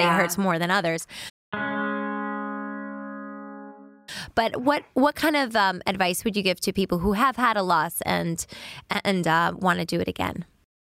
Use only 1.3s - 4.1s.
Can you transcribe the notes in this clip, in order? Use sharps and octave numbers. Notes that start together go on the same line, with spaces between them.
G#3 C#4